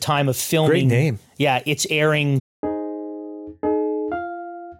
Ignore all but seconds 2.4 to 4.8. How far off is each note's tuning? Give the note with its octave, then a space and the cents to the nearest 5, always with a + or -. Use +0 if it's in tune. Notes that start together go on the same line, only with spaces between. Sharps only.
D#4 +0 G#4 +0 C5 +0
D#4 -15 G#4 +40
F4 -30 F5 +0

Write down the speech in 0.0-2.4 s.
time of filming, Great name. Yeah, it's airing